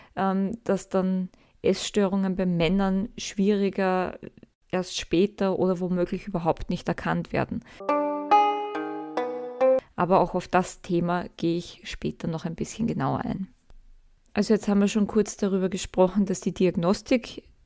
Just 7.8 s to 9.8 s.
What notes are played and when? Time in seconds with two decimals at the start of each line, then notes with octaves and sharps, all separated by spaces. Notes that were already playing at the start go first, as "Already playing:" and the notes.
Already playing: G3
7.89 D4
8.31 G#4
8.75 D#3
9.17 B3
9.61 C4